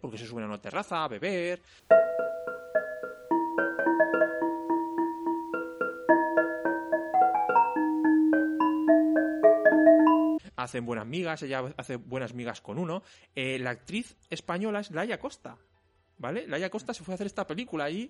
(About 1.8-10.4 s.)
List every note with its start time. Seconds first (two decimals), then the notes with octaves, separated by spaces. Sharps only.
1.91 B4 E5
2.19 B4
2.47 B4
2.75 B4 D#5
3.03 B4
3.31 E4
3.58 B4 C#5
3.79 C#5
3.86 E4
4.00 D#5
4.14 B4
4.21 D#5
4.42 E4
4.70 E4
4.98 E4
5.26 E4
5.54 B4
5.81 B4
6.09 E4 D#5
6.37 B4 D#5
6.65 E4 C#5
6.92 E4 D#5
7.14 F#5
7.21 B4
7.34 G#5
7.49 B4
7.55 A#5
7.76 D#4
8.05 D#4
8.33 C#5
8.60 D#4 B5
8.87 D#4 E5
9.16 C#5 D#5
9.43 G#4 E5
9.65 D#5
9.72 D#4
9.86 E5
9.99 D#4
10.07 B5